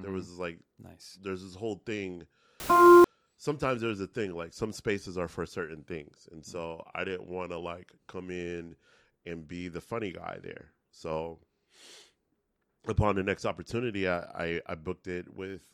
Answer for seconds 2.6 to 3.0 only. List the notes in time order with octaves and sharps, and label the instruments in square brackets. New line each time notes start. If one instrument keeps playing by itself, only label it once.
[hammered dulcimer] F4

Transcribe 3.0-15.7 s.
Sometimes there's a thing like some spaces are for certain things, and so I didn't want to like come in and be the funny guy there. So upon the next opportunity, I, I, I booked it with